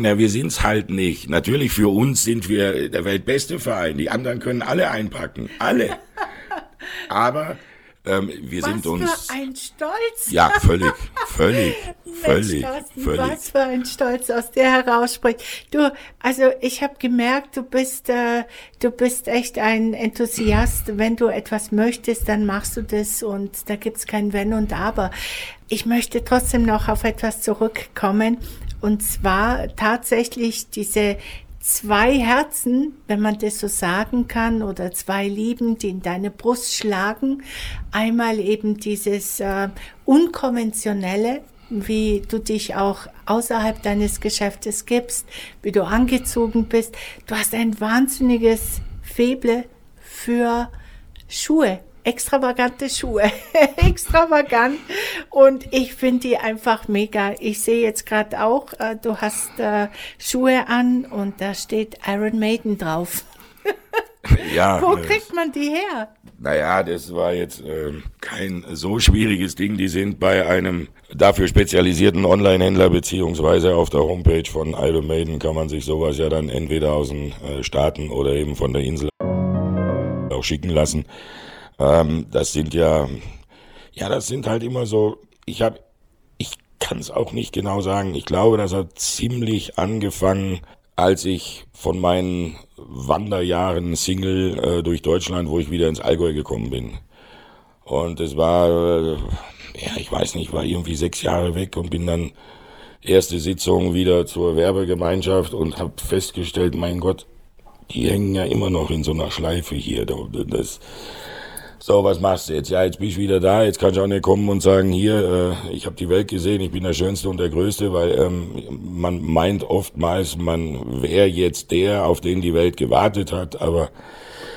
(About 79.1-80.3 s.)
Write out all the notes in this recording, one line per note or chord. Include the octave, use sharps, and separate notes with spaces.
F#2 C#3 F#3 C#5
F#2 D#3 F#3 D#5
D#5
C5
C3 F#3 C4 D#4 C#5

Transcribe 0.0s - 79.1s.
Ja, wir sind's halt nicht. Natürlich für uns sind wir der weltbeste Verein. Die anderen können alle einpacken. Alle. Aber ähm, wir was sind uns. für ein Stolz. Ja, völlig, völlig, völlig, Thorsten, völlig. Was für ein Stolz aus dir herausspricht. Du, also ich habe gemerkt, du bist, äh, du bist echt ein Enthusiast. Wenn du etwas möchtest, dann machst du das und da gibt's kein Wenn und Aber. Ich möchte trotzdem noch auf etwas zurückkommen und zwar tatsächlich diese zwei Herzen, wenn man das so sagen kann, oder zwei Lieben, die in deine Brust schlagen. Einmal eben dieses äh, unkonventionelle, wie du dich auch außerhalb deines Geschäftes gibst, wie du angezogen bist. Du hast ein wahnsinniges Feble für Schuhe, extravagante Schuhe, extravagant und ich finde die einfach mega. Ich sehe jetzt gerade auch, äh, du hast äh, Schuhe an und da steht Iron Maiden drauf. Ja, Wo äh, kriegt man die her? Naja, das war jetzt ähm, kein so schwieriges Ding. Die sind bei einem dafür spezialisierten Online-Händler beziehungsweise auf der Homepage von Iron Maiden kann man sich sowas ja dann entweder aus den äh, Staaten oder eben von der Insel